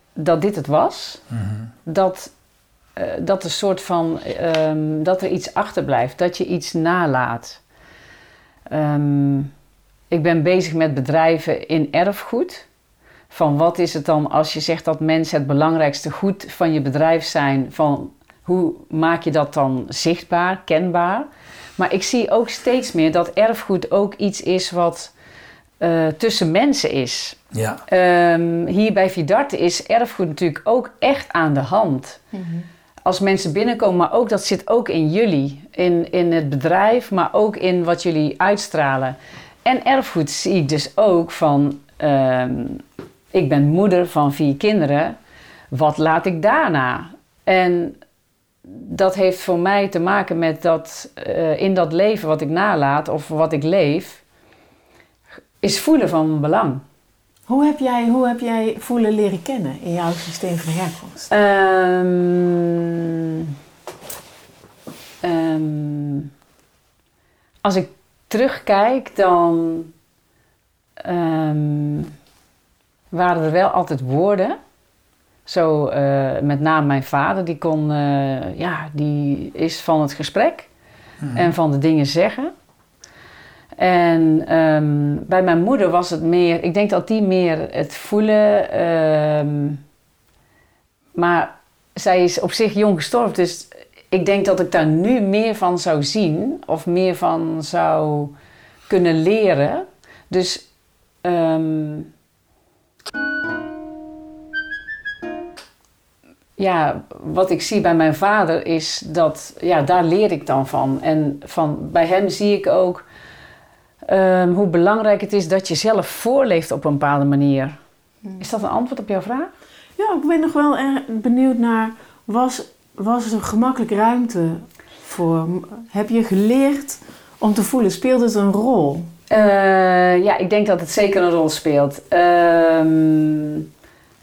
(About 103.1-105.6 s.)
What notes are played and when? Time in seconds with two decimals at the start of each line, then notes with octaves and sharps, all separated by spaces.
103.14 C#4 D#4 F#6
103.44 E4
103.49 D#4 F4
104.53 G6
104.71 G#6
104.88 A6
105.05 G#6
105.22 D#4 F4